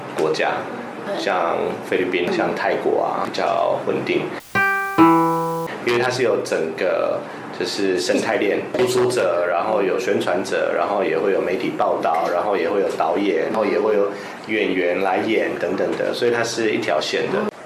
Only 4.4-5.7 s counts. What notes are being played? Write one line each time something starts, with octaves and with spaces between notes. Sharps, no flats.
G4
E3